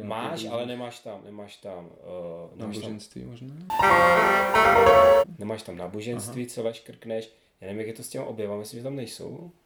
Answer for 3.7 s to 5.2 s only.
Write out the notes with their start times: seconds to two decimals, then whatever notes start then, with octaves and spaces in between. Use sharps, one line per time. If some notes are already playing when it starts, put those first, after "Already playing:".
Already playing: A5
3.79 G3 A#5
3.90 F3 C#6
4.16 A3
4.23 G3
4.54 A3 A#5
4.65 G3 F5
4.75 G3 A#4
4.86 A3 C#5